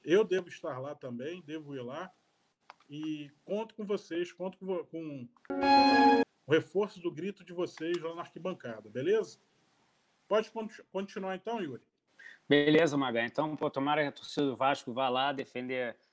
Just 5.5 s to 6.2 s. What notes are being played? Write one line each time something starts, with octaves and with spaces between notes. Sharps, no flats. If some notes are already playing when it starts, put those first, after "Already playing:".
Already playing: C#4 F#4
C#4 G#5
C4
A#3